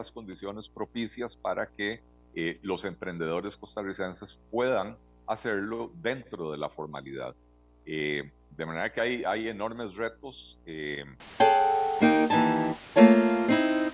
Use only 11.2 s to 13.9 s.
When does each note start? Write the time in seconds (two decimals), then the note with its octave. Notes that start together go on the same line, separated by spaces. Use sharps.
11.40 G#4 A4 C#5 F#5 G5 A5
12.00 D#2 A#3 D#4 G5
12.30 D#2 E3 D#4 G#5 A5
12.96 A3 A#3 F4 C#5 A5
13.48 C4 D#4 E4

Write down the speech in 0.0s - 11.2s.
las condiciones propicias para que los emprendedores costarricenses puedan hacerlo dentro de la formalidad. de manera que hay, hay enormes retos.